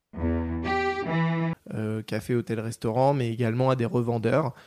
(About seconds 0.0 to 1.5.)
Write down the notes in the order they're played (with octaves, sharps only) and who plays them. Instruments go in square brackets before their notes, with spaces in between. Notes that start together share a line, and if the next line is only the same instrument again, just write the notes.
[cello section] E2
G4
E3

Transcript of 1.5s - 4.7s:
euh, café, hôtel, restaurant, mais également à des revendeurs.